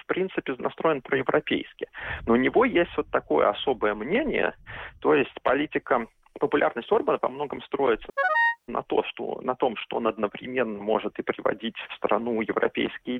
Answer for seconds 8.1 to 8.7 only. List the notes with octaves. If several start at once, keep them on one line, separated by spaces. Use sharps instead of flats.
C#5
F#5
D#5
A#5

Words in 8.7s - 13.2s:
на, то, что, на том, что он одновременно может и приводить в страну европейские